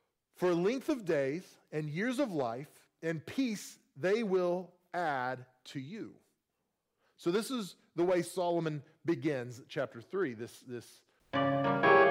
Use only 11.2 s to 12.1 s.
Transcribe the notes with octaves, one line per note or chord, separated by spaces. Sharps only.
C#3 D5
G3 A#3
A#3 E4 G4 G#4 C#5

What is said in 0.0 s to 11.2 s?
For length of days and years of life and peace they will add to you. So, this is the way Solomon begins chapter 3, this, this